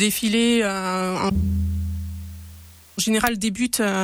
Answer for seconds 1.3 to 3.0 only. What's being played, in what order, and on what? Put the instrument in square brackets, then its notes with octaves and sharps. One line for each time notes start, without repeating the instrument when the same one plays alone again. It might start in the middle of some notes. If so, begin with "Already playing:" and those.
[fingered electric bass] E2 G3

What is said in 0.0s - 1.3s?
défilé, en